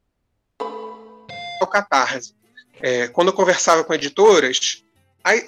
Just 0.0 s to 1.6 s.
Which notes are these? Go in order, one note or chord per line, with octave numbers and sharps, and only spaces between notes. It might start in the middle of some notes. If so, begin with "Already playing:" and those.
A3 B4 B5
F5